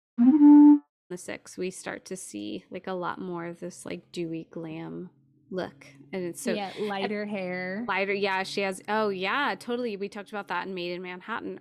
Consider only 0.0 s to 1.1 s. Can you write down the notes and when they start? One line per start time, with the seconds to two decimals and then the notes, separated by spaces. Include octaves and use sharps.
0.18 A#3
0.25 C4
0.32 D#4
0.38 D4